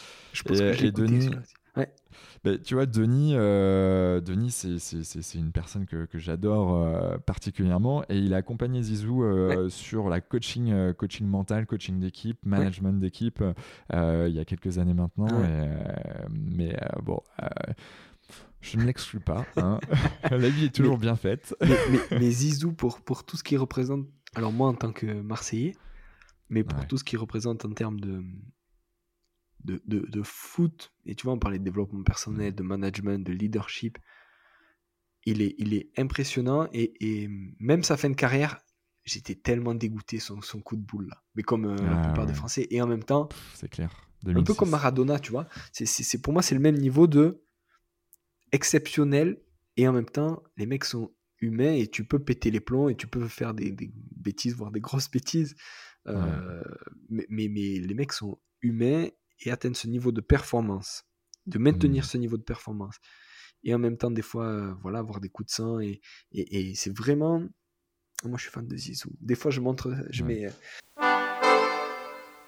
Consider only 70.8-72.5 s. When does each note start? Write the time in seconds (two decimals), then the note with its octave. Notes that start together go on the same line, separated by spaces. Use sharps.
70.98 G3 B3 D4
71.40 G3 B3 D4 A4 C5